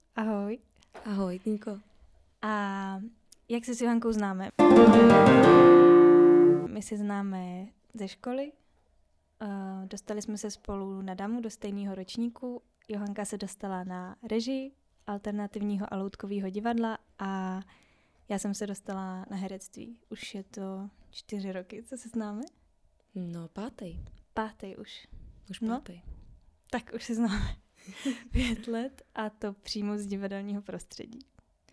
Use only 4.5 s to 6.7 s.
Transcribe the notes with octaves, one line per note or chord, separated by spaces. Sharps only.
D4 F4
C4
A#3 D4
G#3
G3 A#3
D#3 G3
C3 D#3
D3 F3